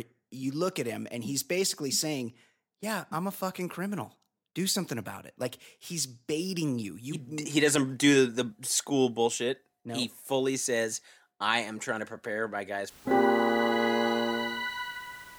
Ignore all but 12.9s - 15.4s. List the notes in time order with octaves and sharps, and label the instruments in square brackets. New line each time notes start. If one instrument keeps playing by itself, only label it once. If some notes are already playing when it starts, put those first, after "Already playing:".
[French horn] A#2 [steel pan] C4 G4 [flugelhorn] G#4 [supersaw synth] B5 F#6 B6